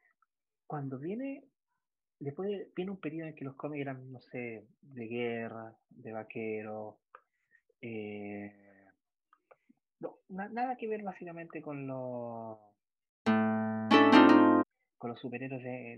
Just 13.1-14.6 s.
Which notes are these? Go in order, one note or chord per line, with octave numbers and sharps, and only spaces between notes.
A2
C#4 D4 E4 A4
C4 D4 D#4 F4
D#4